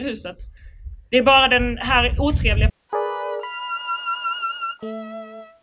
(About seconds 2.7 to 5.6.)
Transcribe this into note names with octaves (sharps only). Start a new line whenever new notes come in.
G#4 A#4 B4 D5
B5 F6
A3 E5